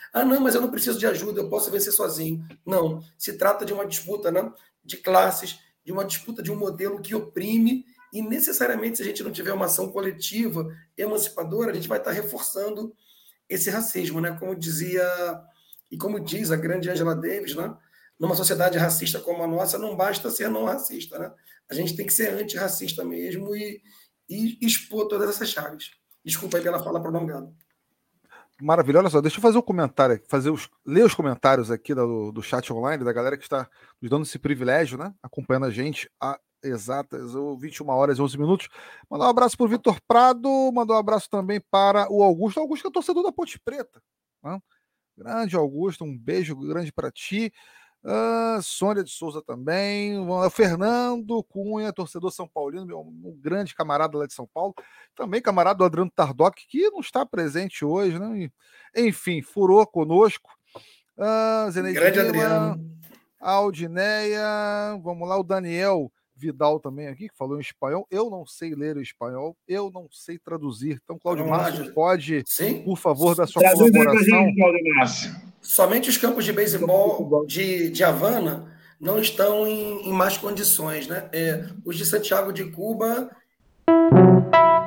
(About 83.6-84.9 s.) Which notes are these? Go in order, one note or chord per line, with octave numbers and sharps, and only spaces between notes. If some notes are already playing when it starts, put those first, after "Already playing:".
E4
C3 F3 F#3
E5 B5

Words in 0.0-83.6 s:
Ah, não, mas eu não preciso de ajuda, eu posso vencer sozinho. Não, se trata de uma disputa né, de classes, de uma disputa de um modelo que oprime, e necessariamente, se a gente não tiver uma ação coletiva, emancipadora, a gente vai estar reforçando esse racismo, né? Como dizia, e como diz a grande Angela Davis, né? Numa sociedade racista como a nossa, não basta ser não racista, né? A gente tem que ser antirracista mesmo e, e expor todas essas chaves. Desculpa aí pela fala prolongada. Maravilha, olha só, deixa eu fazer um comentário, fazer os, ler os comentários aqui do, do chat online, da galera que está nos dando esse privilégio, né? Acompanhando a gente a exatas 21 horas e 11 minutos. Mandar um abraço para o Vitor Prado, mandar um abraço também para o Augusto. Augusto que é torcedor da Ponte Preta. Né? Grande Augusto, um beijo grande para ti. Uh, Sônia de Souza também, o Fernando Cunha, torcedor São Paulino, meu um grande camarada lá de São Paulo, também camarada do Adriano Tardoc, que não está presente hoje, né? Enfim, furou conosco. Uh, Zeneide grande Lima, Adriano. Aldineia, vamos lá, o Daniel Vidal também aqui, que falou em espanhol. Eu não sei ler o espanhol, eu não sei traduzir. Então, Cláudio Márcio, pode, Sim? por favor, da sua Traduz colaboração. Somente os campos de beisebol de, de Havana não estão em, em más condições. Né? É, os de Santiago de Cuba,